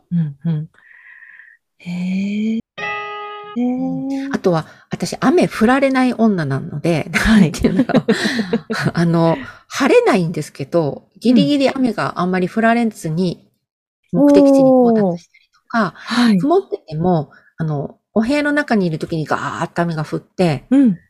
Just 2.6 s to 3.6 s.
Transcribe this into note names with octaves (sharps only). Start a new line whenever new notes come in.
G#4 D#5 E5